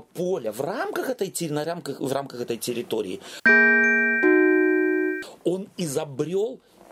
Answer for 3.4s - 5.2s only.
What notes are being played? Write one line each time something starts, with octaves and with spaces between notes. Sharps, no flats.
A#3 G#4 G6 A#6 D7
D7
D#4 F#4